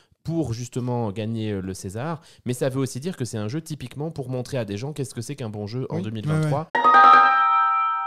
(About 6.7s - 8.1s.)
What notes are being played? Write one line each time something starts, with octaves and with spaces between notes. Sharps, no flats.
A#5
D#6
G5
E6
G5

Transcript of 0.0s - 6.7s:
pour justement gagner euh, le César, mais ça veut aussi dire que c'est un jeu typiquement pour montrer à des gens qu'est-ce que c'est qu'un bon jeu en Oui. 2023.